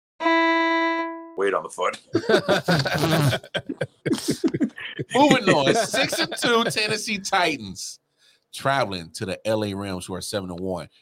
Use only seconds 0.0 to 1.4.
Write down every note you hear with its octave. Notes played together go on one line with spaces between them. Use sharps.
E4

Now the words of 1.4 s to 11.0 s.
weight on the foot. Moving on, six and two Tennessee Titans traveling to the LA Rams, who are seven and one.